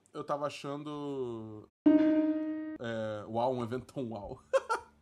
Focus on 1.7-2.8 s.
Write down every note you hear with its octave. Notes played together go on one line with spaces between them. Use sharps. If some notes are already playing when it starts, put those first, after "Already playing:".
D#4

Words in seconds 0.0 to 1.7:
Eu tava achando.